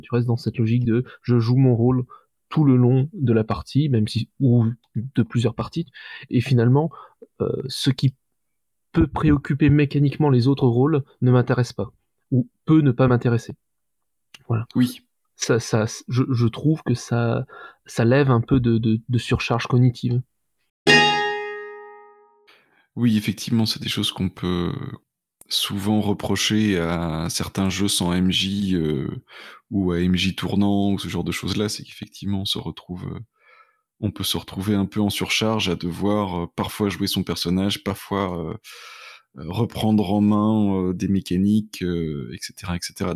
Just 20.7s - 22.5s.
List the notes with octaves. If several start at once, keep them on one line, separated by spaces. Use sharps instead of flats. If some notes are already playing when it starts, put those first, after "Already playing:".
G#4 G#5 A#5